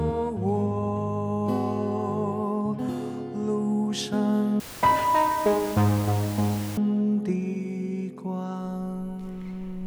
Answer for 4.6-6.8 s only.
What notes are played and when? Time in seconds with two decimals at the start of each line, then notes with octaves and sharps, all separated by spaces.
4.83 D#4 B5
5.14 D#4
5.46 G#3
5.77 G#2
6.08 G#2
6.38 G#2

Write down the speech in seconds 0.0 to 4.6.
我路上